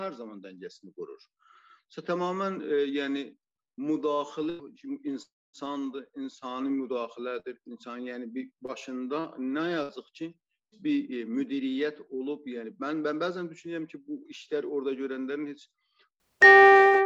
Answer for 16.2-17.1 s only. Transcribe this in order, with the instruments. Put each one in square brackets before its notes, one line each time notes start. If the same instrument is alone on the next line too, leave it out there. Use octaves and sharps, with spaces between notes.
[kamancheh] G4 [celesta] A#6